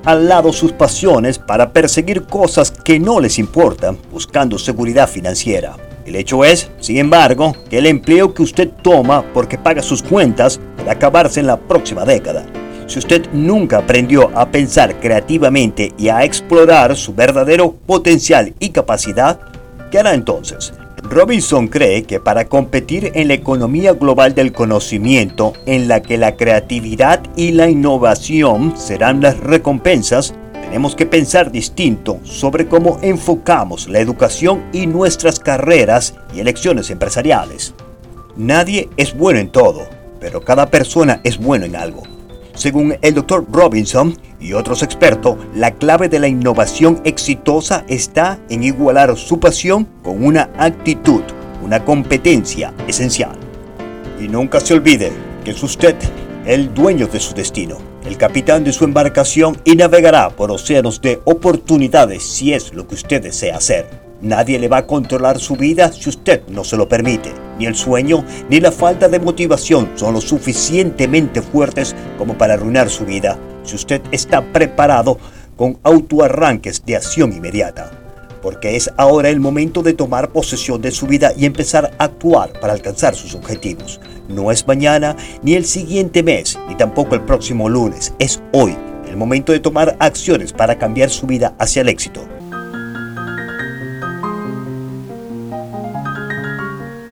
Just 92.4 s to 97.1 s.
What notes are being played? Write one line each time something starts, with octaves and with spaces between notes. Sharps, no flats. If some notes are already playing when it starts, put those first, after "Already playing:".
Already playing: F3
A#3 D#6 G6
A#2 F6 G#6
A#2 F6 G#6
F3 D#6 G6
F6 G#6
A#3 G6 A#6
F6 G#6
C3 G6 A#6
C3
F3 D#6 G6
G#3 C6 D#6
C3
C3
G3
A#3
A#2
A#2 D#5 G5
G#3 D#5 G5
F5
C#3 F5 G#5
D#6 G6
G#3 F6 G#6
G6 A#6
C#3
F6 G#6
G3 C#6 F6
A#3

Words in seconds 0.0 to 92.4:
al lado sus pasiones para perseguir cosas que no les importan, buscando seguridad financiera. El hecho es, sin embargo, que el empleo que usted toma porque paga sus cuentas puede acabarse en la próxima década. Si usted nunca aprendió a pensar creativamente y a explorar su verdadero potencial y capacidad, ¿qué hará entonces? Robinson cree que para competir en la economía global del conocimiento, en la que la creatividad y la innovación serán las recompensas, tenemos que pensar distinto sobre cómo enfocamos la educación y nuestras carreras y elecciones empresariales. Nadie es bueno en todo, pero cada persona es bueno en algo. Según el Dr. Robinson y otros expertos, la clave de la innovación exitosa está en igualar su pasión con una actitud, una competencia esencial. Y nunca se olvide que es usted el dueño de su destino el capitán de su embarcación y navegará por océanos de oportunidades si es lo que usted desea hacer. Nadie le va a controlar su vida si usted no se lo permite. Ni el sueño ni la falta de motivación son lo suficientemente fuertes como para arruinar su vida si usted está preparado con autoarranques de acción inmediata. Porque es ahora el momento de tomar posesión de su vida y empezar a actuar para alcanzar sus objetivos. No es mañana, ni el siguiente mes, ni tampoco el próximo lunes, es hoy el momento de tomar acciones para cambiar su vida hacia el éxito,